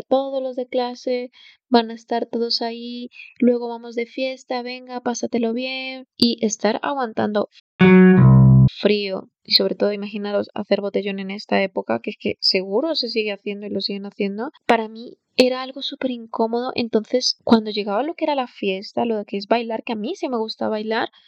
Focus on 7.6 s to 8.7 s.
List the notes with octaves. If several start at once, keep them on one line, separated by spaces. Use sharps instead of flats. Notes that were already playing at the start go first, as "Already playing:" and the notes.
F#3
C2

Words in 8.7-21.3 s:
frío y sobre todo imaginaros hacer botellón en esta época que es que seguro se sigue haciendo y lo siguen haciendo, para mí era algo súper incómodo. Entonces, cuando llegaba lo que era la fiesta, lo que es bailar, que a mí sí me gusta bailar,